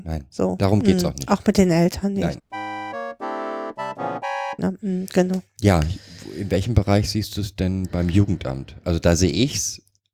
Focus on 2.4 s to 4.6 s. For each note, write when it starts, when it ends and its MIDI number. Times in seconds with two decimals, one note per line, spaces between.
2.52 2.91 44
2.52 2.91 79
2.52 2.91 83
2.92 3.11 58
2.92 3.11 73
3.21 3.70 57
3.21 3.70 60
3.21 3.70 62
3.21 3.70 64
3.21 3.70 67
3.21 3.70 69
3.78 3.91 48
3.78 3.91 55
3.78 3.91 76
3.78 3.91 81
3.78 3.91 83
3.98 4.17 46
3.98 4.17 49
3.98 4.17 52
3.98 4.17 53
3.98 4.17 59
3.98 4.17 61
4.23 4.52 73
4.23 4.52 79
4.23 4.52 80
4.23 4.52 82
4.23 4.52 83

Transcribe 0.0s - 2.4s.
nein. So, Darum geht's mm, auch nicht. Auch mit den Eltern nicht.